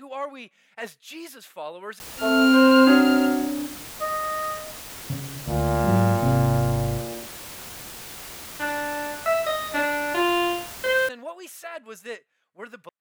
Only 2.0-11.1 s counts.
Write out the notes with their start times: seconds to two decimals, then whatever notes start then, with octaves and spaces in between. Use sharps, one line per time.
2.21 A3 C4 F6
2.53 C5
2.87 F#3 D4
4.01 D#5
5.10 C#3
5.47 D2 A#2
5.84 G#2 F#3 G#3
6.21 G#1 C3 A#3
8.60 D4
9.26 E5
9.47 D#5
9.74 D4
10.14 F4
10.84 C5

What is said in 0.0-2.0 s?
Who are we as Jesus followers?